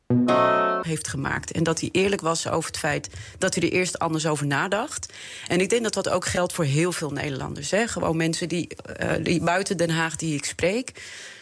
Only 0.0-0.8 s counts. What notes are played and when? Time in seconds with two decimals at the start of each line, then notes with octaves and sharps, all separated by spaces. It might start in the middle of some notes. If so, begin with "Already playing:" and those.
0.10 B2
0.28 F#3 A3 C#4 C5 D#5